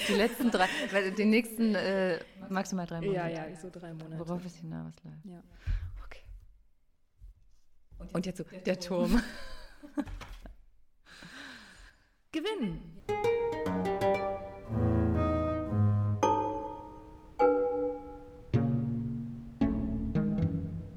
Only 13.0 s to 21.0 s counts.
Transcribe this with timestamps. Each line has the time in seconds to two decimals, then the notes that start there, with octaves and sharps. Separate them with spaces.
13.09 G#4
13.24 A#4
13.52 D#4
13.66 F#2
13.85 G3
14.01 G3
14.14 D5
14.69 E2 A2
15.17 D#4
15.67 G#2
16.23 D#4 A4 C#5 A5 A#5 D6
17.39 D4 A#4 B4 G#5
18.53 A#2 C#3 A#3
19.61 D1 A#1 A3 C#4
20.15 D#3 G#3
20.38 F#2 E3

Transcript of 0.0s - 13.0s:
Die letzten drei, die nächsten äh, maximal drei Monate. Ja, ja, so drei Monate. Worauf es hinausläuft. Ja. Und jetzt so, der Turm. Gewinnen.